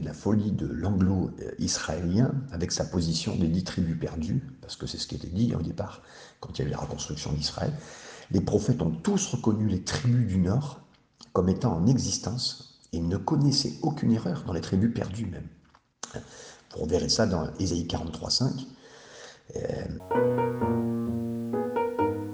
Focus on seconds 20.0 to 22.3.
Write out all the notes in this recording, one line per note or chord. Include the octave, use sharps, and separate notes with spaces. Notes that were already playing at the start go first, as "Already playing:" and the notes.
Already playing: F#2
A#4
B2 B4
A#4
A#2 A#4
A#2
B3 G#4
A#4
G#2 A#4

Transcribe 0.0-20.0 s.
et la folie de l'anglo-israélien avec sa position des dix tribus perdues, parce que c'est ce qui était dit au départ quand il y avait la reconstruction d'Israël. Les prophètes ont tous reconnu les tribus du Nord comme étant en existence et ne connaissaient aucune erreur dans les tribus perdues même. Vous reverrez ça dans Ésaïe 43, 5, euh,